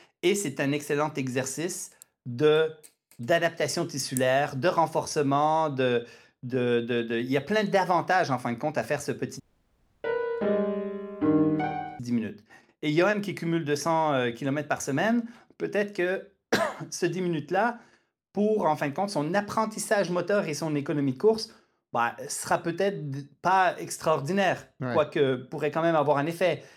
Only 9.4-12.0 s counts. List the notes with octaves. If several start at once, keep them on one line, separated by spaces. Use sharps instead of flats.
A#4 B4
G3 G#3
G2 D#3
F#5 G5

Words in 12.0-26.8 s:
10 minutes. Et Johan qui cumule 200 euh, km par semaine, peut-être que ce 10 minutes-là, pour en fin de compte son apprentissage moteur et son économie de course, bah, sera peut-être pas extraordinaire, quoique pourrait quand même avoir un effet.